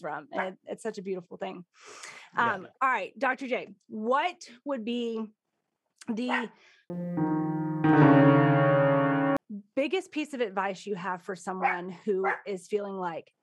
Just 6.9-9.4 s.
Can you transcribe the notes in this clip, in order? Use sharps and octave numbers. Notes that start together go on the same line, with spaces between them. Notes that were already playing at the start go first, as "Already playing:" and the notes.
Already playing: F3
D#3
D#3
D3
C#3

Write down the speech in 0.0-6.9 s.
from. And it, it's such a beautiful thing. Um, yeah. All right, Dr. J, what would be the